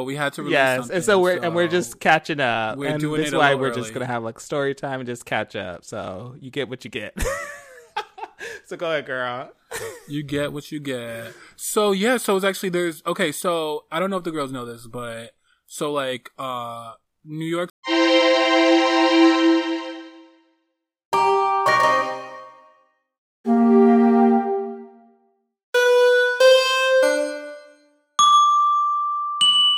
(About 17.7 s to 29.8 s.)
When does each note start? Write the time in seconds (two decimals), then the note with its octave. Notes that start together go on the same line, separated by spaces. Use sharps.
17.82 E4 C5 G5 A#5 C6
21.13 G4 A#5 D6
21.66 F#3 D#4 A#4 C#6 A#6
21.80 C4 D#4
23.46 A#3 G4
25.75 B4
26.40 C5
27.03 D4
28.19 D6
29.41 F#7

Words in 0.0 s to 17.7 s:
We had to release Yes, something, and so we're and we're just catching up. We're and doing this it why we're just gonna have like story time and just catch up. So you get what you get. so go ahead, girl. you get what you get. So yeah, so it's actually there's okay. So I don't know if the girls know this, but so like uh New York